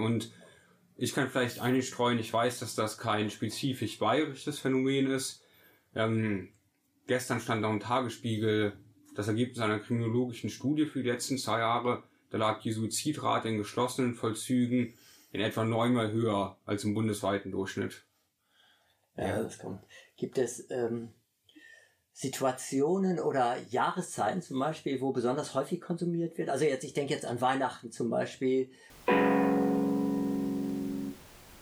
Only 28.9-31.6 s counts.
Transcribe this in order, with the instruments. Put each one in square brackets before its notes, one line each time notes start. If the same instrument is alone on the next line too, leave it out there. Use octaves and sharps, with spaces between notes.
[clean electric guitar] C#3 F#3 G#3 F#4 B4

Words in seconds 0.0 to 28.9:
Und ich kann vielleicht einstreuen, ich weiß, dass das kein spezifisch bayerisches Phänomen ist. Ähm, gestern stand da im Tagesspiegel, das Ergebnis einer kriminologischen Studie für die letzten zwei Jahre, da lag die Suizidrate in geschlossenen Vollzügen in etwa neunmal höher als im bundesweiten Durchschnitt. Ja, das kommt. Gibt es ähm, Situationen oder Jahreszeiten zum Beispiel, wo besonders häufig konsumiert wird? Also jetzt, ich denke jetzt an Weihnachten zum Beispiel,